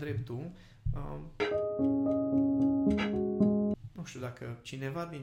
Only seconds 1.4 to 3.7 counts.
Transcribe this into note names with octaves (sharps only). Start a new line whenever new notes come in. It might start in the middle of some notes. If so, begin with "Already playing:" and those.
Already playing: G#4
D#5
C#4
D#5
C#4
C#4
G#3
F#4
G#3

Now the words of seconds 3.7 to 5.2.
nu știu dacă cineva din